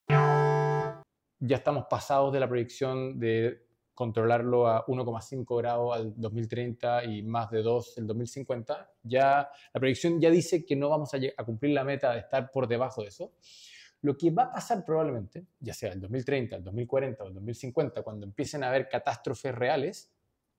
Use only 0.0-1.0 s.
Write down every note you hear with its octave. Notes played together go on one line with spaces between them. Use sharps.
D3 E4 G4 A4